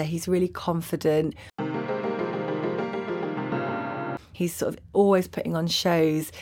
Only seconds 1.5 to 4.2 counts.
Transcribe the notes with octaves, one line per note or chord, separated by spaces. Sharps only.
C3 D#3
G3 A#3
G#3 C4
G3 A#3
F3 G#3
D#3 G3
D#3 G3
F3 G#3
G3 A#3
G3 A#3
F3 G#3
D#3 G3
C3 D#3
A#2 C#3
G2 A#2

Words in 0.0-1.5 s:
He's really confident.